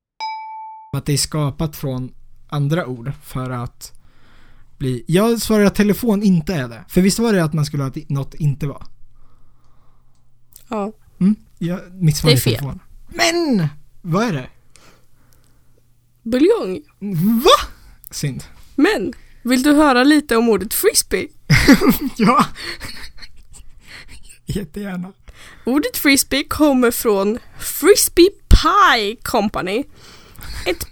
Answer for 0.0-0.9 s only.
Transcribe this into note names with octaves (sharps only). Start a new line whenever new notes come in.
A5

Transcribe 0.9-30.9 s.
att det är skapat från andra ord för att bli, jag svarar att telefon inte är det, för visst var det att man skulle ha att något inte var? Ja. Mm? Ja, mitt svar Det är är, fel. telefon. Men! Vad är det? Buljong. Va? Synd. Men Vill du höra lite om ordet frisbee? ja. Jättegärna. Ordet frisbee kommer från Frisbee Pie Company. Ett